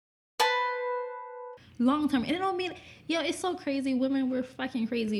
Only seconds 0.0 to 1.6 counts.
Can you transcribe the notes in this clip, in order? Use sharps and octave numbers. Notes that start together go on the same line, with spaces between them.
B4 C5 A5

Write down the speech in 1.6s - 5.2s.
long term. And it don't mean yo, it's so crazy. Women, we're fucking crazy.